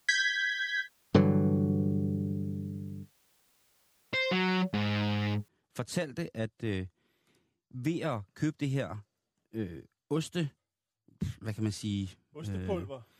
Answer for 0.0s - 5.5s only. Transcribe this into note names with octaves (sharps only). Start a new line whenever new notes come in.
G6 G#6 B6
G2 D3 E3 F#3
C5
F#3
G#2